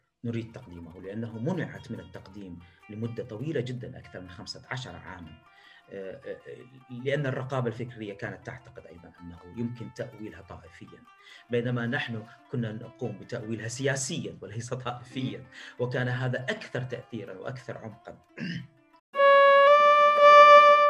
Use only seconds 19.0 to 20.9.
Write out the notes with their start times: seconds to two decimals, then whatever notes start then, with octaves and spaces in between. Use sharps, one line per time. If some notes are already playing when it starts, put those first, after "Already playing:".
19.16 C#5
19.67 D5
20.20 D5